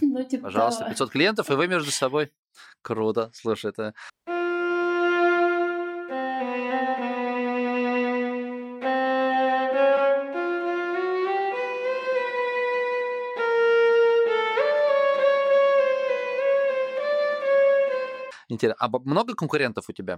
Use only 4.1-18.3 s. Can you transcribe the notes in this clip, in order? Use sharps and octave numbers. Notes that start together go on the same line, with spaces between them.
F4
C4
B3
C4
B3
C4
C#4
F4
F4
F#4
G4
B4
C5
B4
A#4
A4
D5
C#5
C#5
C#5
C5
B4
C#5
C5
D5
C#5
C5